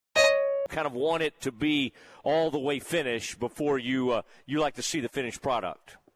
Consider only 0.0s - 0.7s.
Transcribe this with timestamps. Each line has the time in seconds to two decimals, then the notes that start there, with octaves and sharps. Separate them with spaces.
0.16 C#5 D#5